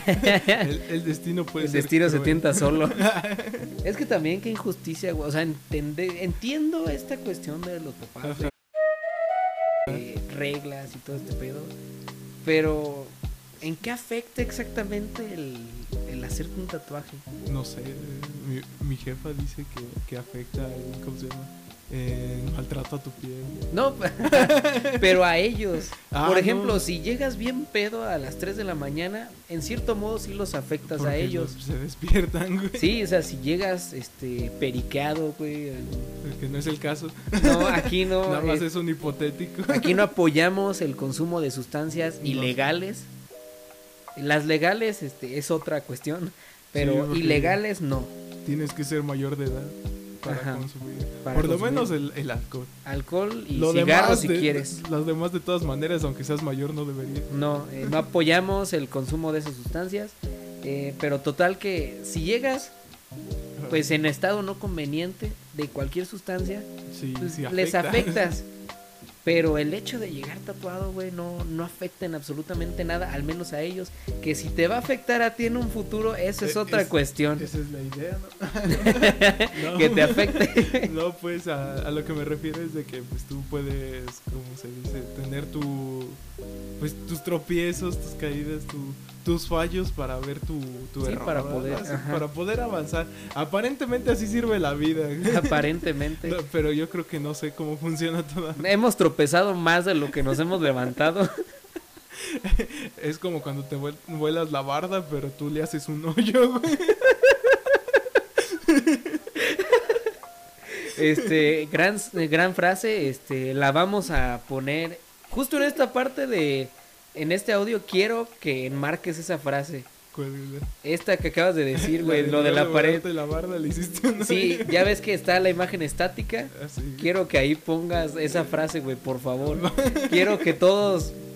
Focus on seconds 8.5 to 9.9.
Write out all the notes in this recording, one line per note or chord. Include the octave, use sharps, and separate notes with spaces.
D#5
E5
F5
E5
F#5
E5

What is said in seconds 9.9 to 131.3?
de reglas y todo este pedo. Pero, ¿en qué afecta exactamente el, el hacerte un tatuaje? No sé, mi, mi jefa dice que, que afecta ¿cómo se llama? Eh, maltrato a tu piel. No, pero a ellos. Ah, Por ejemplo, no. si llegas bien pedo a las 3 de la mañana, en cierto modo sí los afectas a ellos. se despiertan, güey. Sí, o sea, si llegas este periqueado, güey. Que no es el caso. No, aquí no. Nada más eh, es un hipotético. Aquí no apoyamos el consumo de sustancias No. ilegales. Las legales este, es otra cuestión, pero ilegales no. Tienes que ser mayor de edad para Ajá, consumir. Para Por lo menos el, el alcohol. Alcohol y Lo cigarros si de- quieres. Las demás de todas maneras, aunque seas mayor, no debería. No, eh, no apoyamos el consumo de esas sustancias. eh, pero total que si llegas pues en estado no conveniente de cualquier sustancia, Sí, pues, les afecta. afectas. Pero el hecho de llegar tatuado, güey, no, no afecta en absolutamente nada, al menos a ellos. Que si te va a afectar a ti en un futuro, eso es Eh, otra es- cuestión. Esa es la idea, ¿no? No. que te afecte. No, pues a, a lo que me refiero es de que pues tú puedes, como se dice, tener tu pues tus tropiezos, tus caídas, tu- tus fallos para ver tu, tu Sí, error, para poder, ajá. para poder avanzar. Aparentemente así sirve la vida. Aparentemente. No, pero yo creo que no sé cómo funciona toda. Hemos tropezado más de lo que nos hemos levantado. Es como cuando te vuel- vuelas la barda, pero tú le haces un hoyo, güey. Este, gran, gran frase, este, la vamos a poner justo en esta parte de en este audio quiero que enmarques esa frase. ¿Cuál es la- Esta que acabas de decir, la güey, lo de no la pared. la barda le hiciste una- Sí, ya ves que está la imagen estática. Ah, sí. Quiero que ahí pongas esa frase, güey, por favor. Quiero que todos